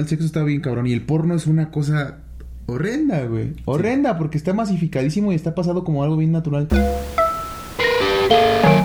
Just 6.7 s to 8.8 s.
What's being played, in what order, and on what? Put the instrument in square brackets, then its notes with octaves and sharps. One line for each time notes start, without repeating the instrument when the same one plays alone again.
[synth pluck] C#2 B4 F5
[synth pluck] E5 [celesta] E6
[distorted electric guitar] A#4 B4 [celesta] A#6 C7
[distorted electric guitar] G4 B4
[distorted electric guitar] A#3 G#4 [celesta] A4 F5 G7
[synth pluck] D#3 F#3 [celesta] G#5 D7